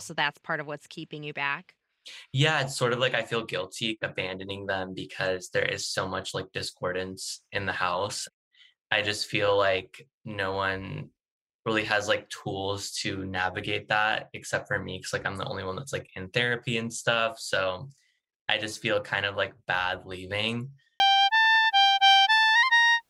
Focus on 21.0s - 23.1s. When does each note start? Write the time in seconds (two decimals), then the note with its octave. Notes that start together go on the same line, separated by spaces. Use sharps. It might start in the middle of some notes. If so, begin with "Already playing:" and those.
Already playing: G5
21.31 A5
21.73 G5
22.00 G5
22.28 A5
22.55 A#5
22.63 C6
22.71 A#5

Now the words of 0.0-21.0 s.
So that's part of what's keeping you back. Yeah, it's sort of like I feel guilty abandoning them because there is so much like discordance in the house. I just feel like no one really has like tools to navigate that except for me because like I'm the only one that's like in therapy and stuff. So I just feel kind of like bad leaving.